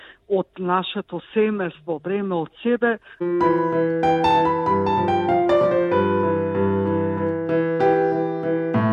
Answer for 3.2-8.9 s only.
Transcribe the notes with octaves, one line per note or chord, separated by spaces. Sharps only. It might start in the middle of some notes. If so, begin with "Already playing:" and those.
Already playing: F3
E3 B5
E3
E3 G5
A5
E3
B5
G2 B5
A5
F3
G5
F3 F5
D5
F3
C5
G2 B4
E3
G2
E3
E3
E3
E3 G4
E3
E3
A2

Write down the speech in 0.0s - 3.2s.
од нашето семејство, време од себе,